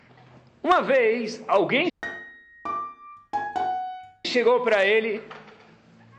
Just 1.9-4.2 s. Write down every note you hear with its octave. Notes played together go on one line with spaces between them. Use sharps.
A#6
D6
G#5
F#5